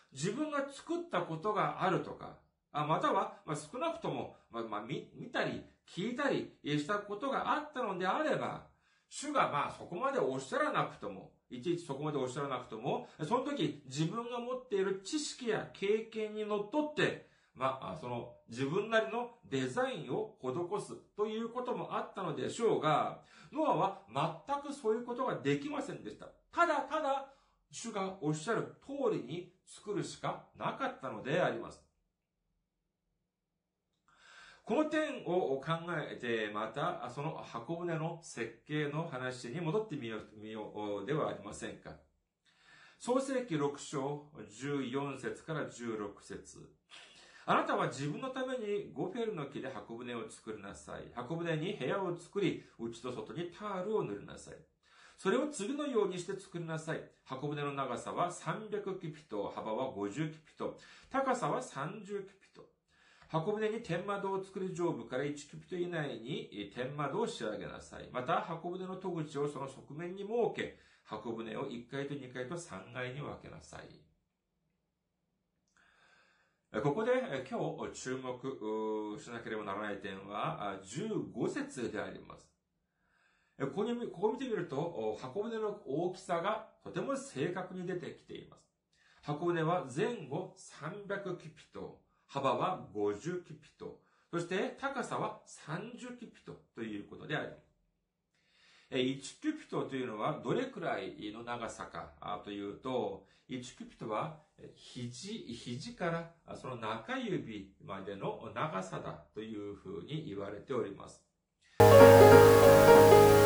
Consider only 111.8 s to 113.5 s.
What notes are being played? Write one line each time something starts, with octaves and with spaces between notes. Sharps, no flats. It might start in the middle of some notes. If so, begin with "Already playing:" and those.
Already playing: G#2 A#4
C#5
G#1 A#4
G#4
G#1 A#4
D#3 C#5
A#4
G#2
G#4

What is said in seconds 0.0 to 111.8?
自分が作ったことがあるとか、あまたは、まあ、少なくとも、まあ、まあ、見、見たり、聞いたりしたことがあったのであれば、主がまあそこまでおっしゃらなくとも、いちいちそこまでおっしゃらなくとも、その時自分が持っている知識や経験にのっとって、まあ、その自分なりのデザインを施すということもあったのでしょうが、ノアは全くそういうことができませんでした。ただただ、主がおっしゃる通りに作るしかなかったのであります。この点を考えて、また、その箱舟の設計の話に戻ってみよう、ではありませんか。創世記6章14節から16節 あなたは自分のためにゴフェルの木で箱舟を作りなさい。箱舟に部屋を作り、内と外にタールを塗りなさい。それを次のようにして作りなさい。箱舟の長さは300キピト、幅は50キピト、高さは30キピト。箱舟に天窓を作り上部から1キュピト以内に天窓を仕上げなさい。また、箱舟の戸口をその側面に設け、箱舟を1階と2階と3階に分けなさい。ここで今日注目しなければならない点は15節であります。ここに、ここ見てみると、箱舟の大きさがとても正確に出てきています。箱舟は前後300キピト、幅は50キピト、そして高さは30キピトということであります。1キュピトというのはどれくらいの長さかというと、1キュピトは 肘、肘からその中指までの長さだというふうに言われております。